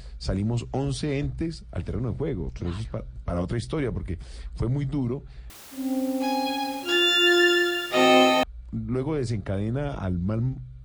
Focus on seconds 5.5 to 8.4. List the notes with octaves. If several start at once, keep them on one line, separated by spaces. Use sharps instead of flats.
C4 C#4
G#5
F4 F6 A6
A2 E3 C4 F#4 A4 D#5 E6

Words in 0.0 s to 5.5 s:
salimos 11 entes al terreno de juego, pero eso es pa- para otra historia porque fue muy duro.